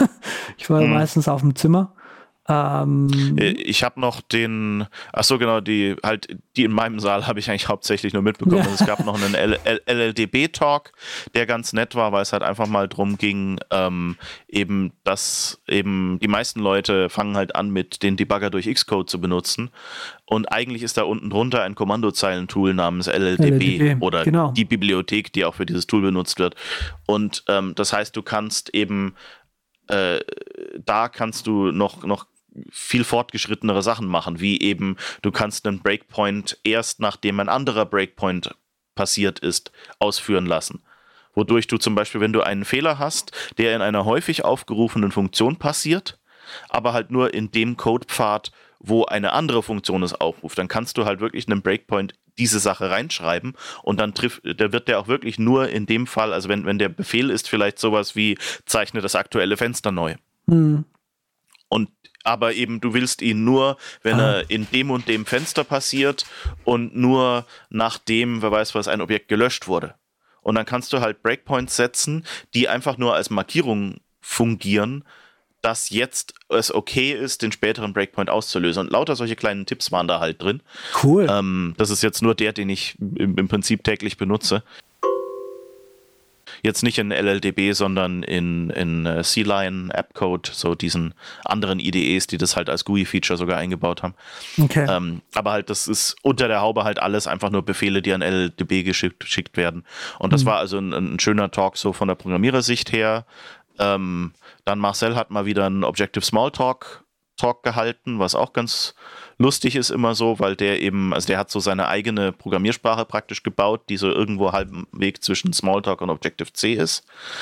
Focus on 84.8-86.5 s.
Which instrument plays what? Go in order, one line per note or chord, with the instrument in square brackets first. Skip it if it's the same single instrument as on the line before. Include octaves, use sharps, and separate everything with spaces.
[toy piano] F4 G4 B4 C5 C6 C#6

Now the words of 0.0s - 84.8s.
ich war ja Hm. meistens auf dem Zimmer. Ähm, äh, Ich habe noch den, ach so genau, die halt die in meinem Saal habe ich eigentlich hauptsächlich nur mitbekommen. Ja. Also es gab noch einen L L LLDB Talk, der ganz nett war, weil es halt einfach mal drum ging, ähm, eben dass eben die meisten Leute fangen halt an mit den Debugger durch Xcode zu benutzen und eigentlich ist da unten drunter ein Kommandozeilentool namens LLDB, LLDB, oder genau. die Bibliothek, die auch für dieses Tool benutzt wird. Und ähm, das heißt, du kannst eben äh, da kannst du noch, noch viel fortgeschrittenere Sachen machen, wie eben du kannst einen Breakpoint erst nachdem ein anderer Breakpoint passiert ist, ausführen lassen. Wodurch du zum Beispiel, wenn du einen Fehler hast, der in einer häufig aufgerufenen Funktion passiert, aber halt nur in dem Codepfad, wo eine andere Funktion es aufruft, dann kannst du halt wirklich einen Breakpoint diese Sache reinschreiben und dann trifft, da wird der auch wirklich nur in dem Fall, also wenn, wenn der Befehl ist vielleicht sowas wie zeichne das aktuelle Fenster neu. hm, und aber eben du willst ihn nur, wenn ah. er in dem und dem Fenster passiert und nur nachdem, wer weiß was, ein Objekt gelöscht wurde. Und dann kannst du halt Breakpoints setzen, die einfach nur als Markierung fungieren, dass jetzt es okay ist, den späteren Breakpoint auszulösen. Und lauter solche kleinen Tipps waren da halt drin. Cool. Ähm, das ist jetzt nur der, den ich im, im, Prinzip täglich benutze.